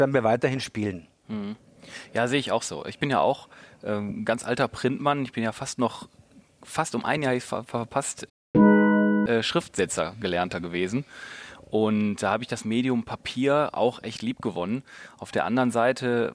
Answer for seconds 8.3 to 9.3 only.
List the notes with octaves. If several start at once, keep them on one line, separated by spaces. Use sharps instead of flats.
G#3 D#4 B4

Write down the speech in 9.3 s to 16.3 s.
äh, Schriftsetzer gelernter gewesen. Und da habe ich das Medium Papier auch echt lieb gewonnen. Auf der anderen Seite